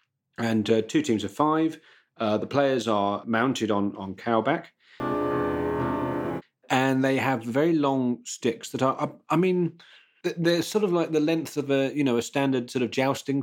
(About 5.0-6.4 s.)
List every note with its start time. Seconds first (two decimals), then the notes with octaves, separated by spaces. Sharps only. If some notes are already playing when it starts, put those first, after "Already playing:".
Already playing: E2 C3 G#3 D4 F4
5.31 E2
5.77 C3 G#3 D4 F4
6.24 E3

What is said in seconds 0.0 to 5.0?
and uh, two teams of five. Uh, the players are mounted on on cowback